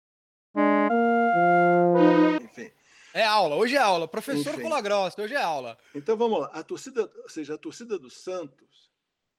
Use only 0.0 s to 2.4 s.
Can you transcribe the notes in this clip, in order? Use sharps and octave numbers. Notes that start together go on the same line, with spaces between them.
G#3 D4
A#3 F5
F3
D#4 B4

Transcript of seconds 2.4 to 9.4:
Enfim. É aula, hoje é aula. Professor Colagrossa, hoje é aula. Então vamos lá. A torcida, ou seja, a torcida do Santos,